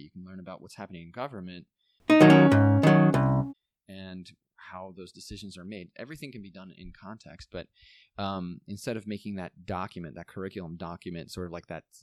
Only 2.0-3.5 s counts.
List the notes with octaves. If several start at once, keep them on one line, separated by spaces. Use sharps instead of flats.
D#4
D#3 F#3
C#4
G#2
D#3 F#3
C2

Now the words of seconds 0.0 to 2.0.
You can learn about what's happening in government